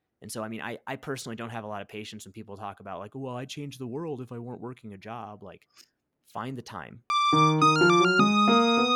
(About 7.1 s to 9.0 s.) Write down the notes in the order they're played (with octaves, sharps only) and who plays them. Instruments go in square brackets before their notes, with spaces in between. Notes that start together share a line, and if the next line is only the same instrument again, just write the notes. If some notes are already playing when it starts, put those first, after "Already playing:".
Already playing: [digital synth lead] D6
[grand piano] D#3
[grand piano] D#3 [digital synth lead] D#6
[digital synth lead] F6
[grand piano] F3
[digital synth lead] D6
[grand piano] F#3
[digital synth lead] F6
[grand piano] G#3 [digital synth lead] D#6
[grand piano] A#3
B3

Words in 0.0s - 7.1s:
And so, I mean, I, I personally don't have a lot of patience when people talk about, like, well, I'd change the world if I weren't working a job. Like, find the time.